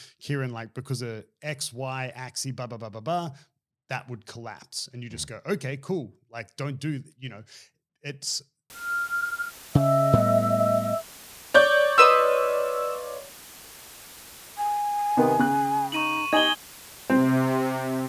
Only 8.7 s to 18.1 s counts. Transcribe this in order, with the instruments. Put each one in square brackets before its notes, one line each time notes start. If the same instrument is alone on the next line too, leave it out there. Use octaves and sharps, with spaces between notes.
[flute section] F6
[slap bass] C#3 [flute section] D#5 E5 E6
[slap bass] A2 G3 B3
[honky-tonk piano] C#5 D5 G6
[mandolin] F4 B4 D#5 [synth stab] E6
[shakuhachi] G#5
[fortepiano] C3 D#3 B3
C#3 F#6
[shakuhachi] D#4 [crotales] C#6 D#7 F#7
[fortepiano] D#4 G#5 [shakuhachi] G4 [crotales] G#6 F#7 G7
[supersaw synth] C3 [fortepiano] C4